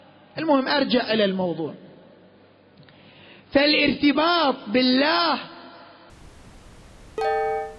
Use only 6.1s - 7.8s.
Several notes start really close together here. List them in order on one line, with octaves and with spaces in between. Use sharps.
A4 G5 D#5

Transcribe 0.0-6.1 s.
المهم أرجع إلى الموضوع. فالارتباط بالله